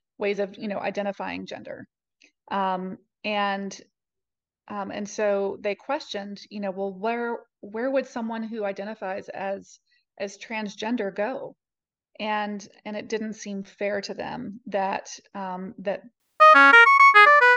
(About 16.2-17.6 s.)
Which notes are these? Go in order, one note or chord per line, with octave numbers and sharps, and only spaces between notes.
D#5
C#4
A#4
C#6
C#6
G#4
D5
B4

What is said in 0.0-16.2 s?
ways of, you know, identifying gender. Um, and um, and so they questioned, you know, well, where where would someone who identifies as as transgender go? And and it didn't seem fair to them that um, that